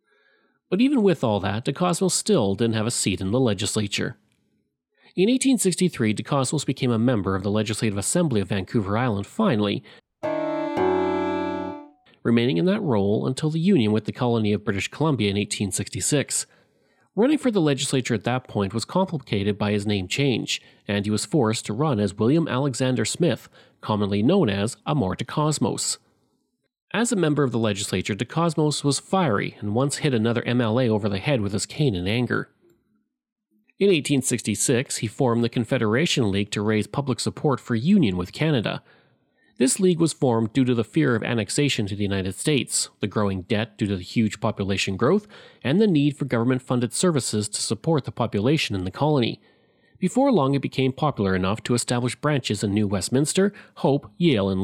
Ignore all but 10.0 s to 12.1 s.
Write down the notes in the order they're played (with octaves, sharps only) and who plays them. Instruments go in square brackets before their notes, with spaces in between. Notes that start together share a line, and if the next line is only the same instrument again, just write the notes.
[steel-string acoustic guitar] D#3 [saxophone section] D4 E4
[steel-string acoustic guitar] F#2